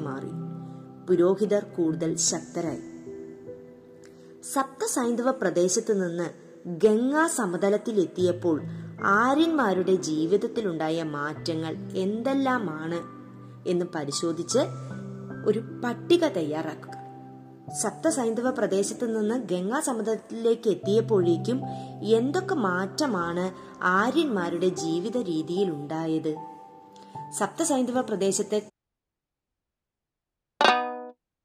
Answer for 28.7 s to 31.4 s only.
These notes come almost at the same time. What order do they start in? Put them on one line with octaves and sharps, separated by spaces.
D4 D#4 B3